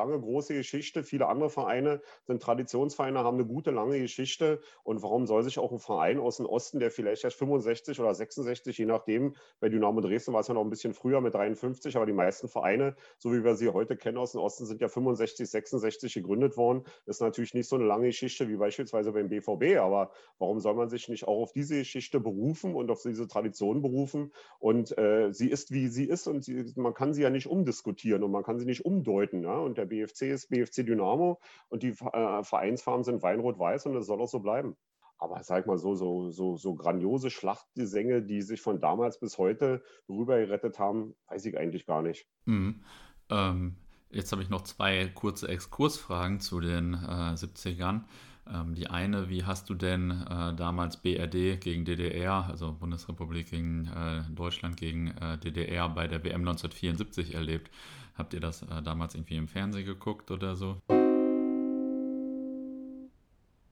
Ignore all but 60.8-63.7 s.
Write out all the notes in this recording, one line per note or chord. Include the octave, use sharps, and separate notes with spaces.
C4 D#4 F#4 C5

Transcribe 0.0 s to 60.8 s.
lange, große Geschichte. Viele andere Vereine sind Traditionsvereine, haben eine gute, lange Geschichte. Und warum soll sich auch ein Verein aus dem Osten, der vielleicht erst 65 oder 66, je nachdem, bei Dynamo Dresden Dresden war es ja noch ein bisschen früher mit 53, aber die meisten Vereine, so wie wir sie heute kennen aus dem Osten, sind ja 65, 66 gegründet worden. Das ist natürlich nicht so eine lange Geschichte wie beispielsweise beim BVB, aber warum soll man sich nicht auch auf diese Geschichte berufen und auf diese Tradition berufen? Und äh, sie ist, wie sie ist und sie, man kann sie ja nicht umdiskutieren und man kann sie nicht umdeuten. Ja? Und der BFC ist BFC Dynamo und die äh, Vereinsfarben sind Weinrot-Weiß und das soll auch so bleiben. Aber sag mal so, so, so, so grandiose Schlachtgesänge, die sich von damals bis heute rübergerettet haben, weiß ich eigentlich gar nicht. Mhm. Ähm, jetzt habe ich noch zwei kurze Exkursfragen zu den äh, 70ern. Ähm, die eine, wie hast du denn äh, damals BRD gegen DDR, also Bundesrepublik gegen äh, Deutschland gegen äh, DDR bei der WM 1974 erlebt? Habt ihr das äh, damals irgendwie im Fernsehen geguckt oder so?